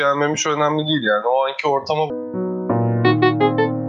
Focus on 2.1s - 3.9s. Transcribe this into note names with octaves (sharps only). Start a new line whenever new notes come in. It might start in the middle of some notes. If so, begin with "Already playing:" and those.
Already playing: B3 D#4
F#3
A#2
D#3 F#4
F#4
C4 G#4
A4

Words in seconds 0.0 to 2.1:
gelmemiş önemli değil yani. O anki ortama